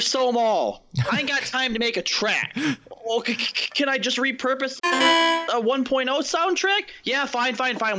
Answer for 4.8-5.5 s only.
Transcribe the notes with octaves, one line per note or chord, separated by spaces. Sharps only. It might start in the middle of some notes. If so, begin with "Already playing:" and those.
F4
C4
E4